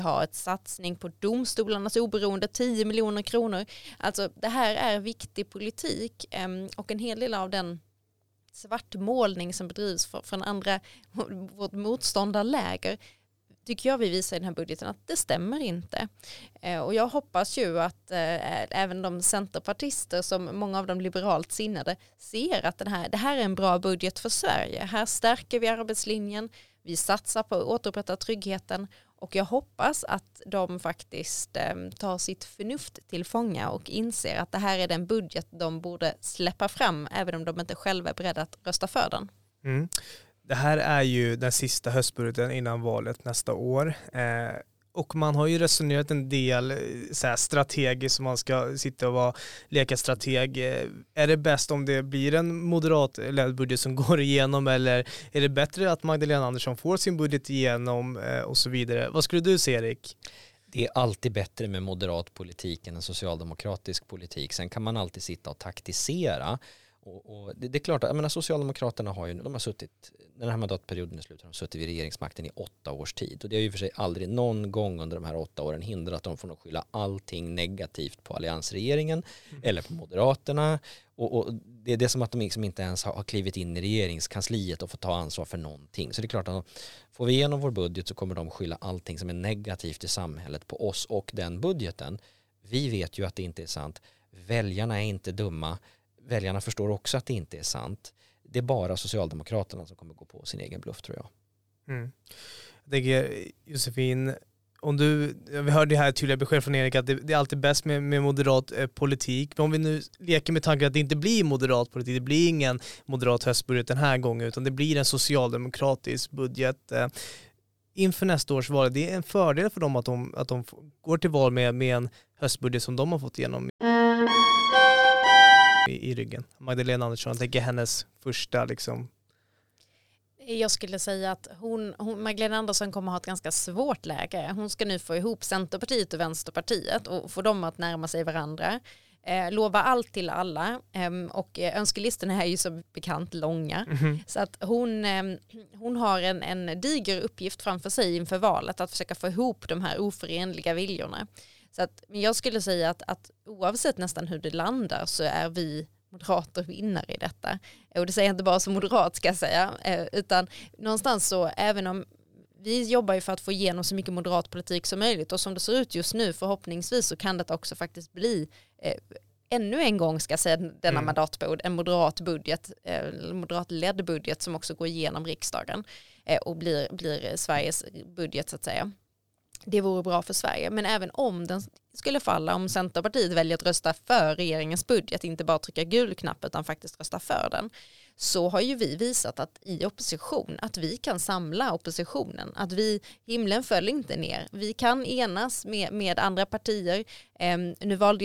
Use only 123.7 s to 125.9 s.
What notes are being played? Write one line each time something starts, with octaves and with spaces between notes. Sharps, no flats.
A#3
C#6
C5 G5
G5 B5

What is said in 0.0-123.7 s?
har ett satsning på domstolarnas oberoende, 10 miljoner kronor. Alltså det här är viktig politik kritik ehm, och en hel del av den svartmålning som bedrivs från andra, vårt motståndarläger tycker jag vi visar i den här budgeten att det stämmer inte. Eh, och jag hoppas ju att eh, även de centerpartister som många av de liberalt sinnade ser att den här, det här är en bra budget för Sverige. Här stärker vi arbetslinjen, vi satsar på att återupprätta tryggheten och jag hoppas att de faktiskt eh, tar sitt förnuft till fånga och inser att det här är den budget de borde släppa fram även om de inte själva är beredda att rösta för den. Mm. Det här är ju den sista höstbudgeten innan valet nästa år. Eh, och man har ju resonerat en del eh, så här, strategiskt som man ska sitta och vara, leka strateg. Eh, är det bäst om det blir en moderatledd budget som går igenom eller är det bättre att Magdalena Andersson får sin budget igenom eh, och så vidare? Vad skulle du säga Erik? Det är alltid bättre med moderat politik än en socialdemokratisk politik. Sen kan man alltid sitta och taktisera och, och det, det, är klart, jag menar, Socialdemokraterna har ju, de har suttit, när den här mandatperioden är slut, har de suttit vid regeringsmakten i åtta års tid. Och det har ju för sig aldrig någon gång under de här åtta åren hindrat dem från att skylla allting negativt på alliansregeringen mm. eller på Moderaterna. Och, och, det är det som att de liksom inte ens har, har klivit in i regeringskansliet och fått ta ansvar för någonting. Så det är klart att får vi igenom vår budget så kommer de skylla allting som är negativt i samhället på oss och den budgeten. Vi vet ju att det inte är sant. Väljarna är inte dumma väljarna förstår också att det inte är sant. Det är bara Socialdemokraterna som kommer gå på sin egen bluff tror jag. Mm. Jag tänker Josefin, om du, vi hörde här tydliga besked från Erik att det, det är alltid bäst med, med moderat eh, politik. Men om vi nu leker med tanken att det inte blir moderat politik, det blir ingen moderat höstbudget den här gången utan det blir en socialdemokratisk budget. Eh, inför nästa års val, det är en fördel för dem att de, att de går till val med, med en höstbudget som de har fått igenom